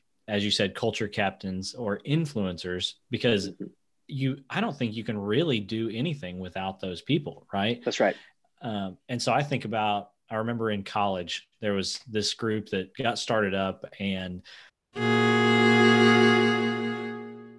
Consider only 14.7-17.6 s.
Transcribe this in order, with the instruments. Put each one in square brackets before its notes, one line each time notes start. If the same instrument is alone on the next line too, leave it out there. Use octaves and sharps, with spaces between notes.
[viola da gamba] A#2 F#4 G#4